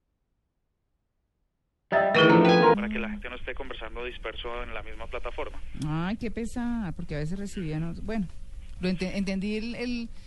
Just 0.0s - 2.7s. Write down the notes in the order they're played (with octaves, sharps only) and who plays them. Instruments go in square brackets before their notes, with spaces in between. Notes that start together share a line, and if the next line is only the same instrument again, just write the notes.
[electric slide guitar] G3 [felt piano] D#5 E5 A6
[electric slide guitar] D#3 [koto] E3 [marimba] A3 E4 G#4
[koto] D3 [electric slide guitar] F3 [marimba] C#4
[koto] B4 G#5 [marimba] G5
[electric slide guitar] E2 F4 [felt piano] A4 A#4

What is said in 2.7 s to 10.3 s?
para que la gente no esté conversando disperso en la misma plataforma. Ay, qué pesar, porque a veces recibían... Bueno, lo ente- entendí el, el,